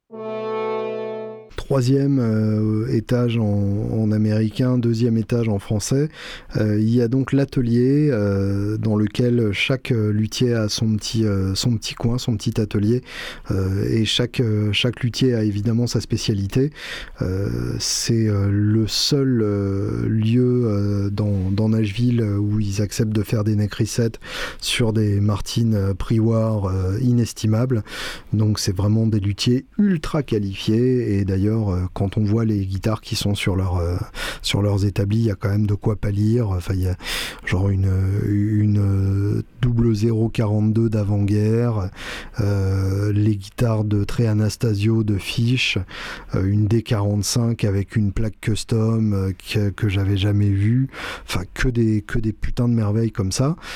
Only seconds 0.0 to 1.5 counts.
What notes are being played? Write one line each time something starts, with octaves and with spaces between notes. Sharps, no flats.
B2 A3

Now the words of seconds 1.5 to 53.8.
Troisième euh, étage en, américain, deuxième étage en français. Euh, il y a donc l'atelier euh, dans lequel chaque luthier a son petit, coin, son petit atelier et chaque, luthier a évidemment sa spécialité. c'est le seul lieu dans, Nashville où ils acceptent de faire des neck resets sur des Martin Priwar inestimables. Donc c'est vraiment des luthiers ultra qualifiés. Et d'ailleurs euh, quand on voit les guitares qui sont sur leur euh, sur leurs établis il y a quand même de quoi pâlir. Enfin il y a genre une une double 042 d'avant-guerre euh, les guitares de Tré Anastasio de Fish une D45 avec une plaque custom que, que j'avais jamais vue. Enfin que des que des putains de merveilles comme ça.